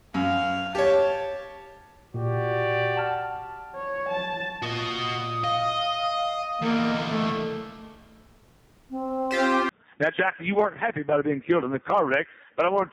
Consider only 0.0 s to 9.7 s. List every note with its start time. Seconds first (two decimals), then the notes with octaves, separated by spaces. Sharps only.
0.14 F#2 F5
0.75 G4 C#5 A5
2.14 A#2 F#4 G4 D5
2.96 F#5 A5 F6
3.76 C#5
4.09 A5
4.62 A#2 F#4 D#5 D#6
5.44 D#5 F5
6.62 E2 D3 A#3 D#5
7.09 A3 E5
8.91 C4
9.31 F4 G4 C5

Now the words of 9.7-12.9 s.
Now, Jack, you weren't happy about being killed in the car wreck, but I want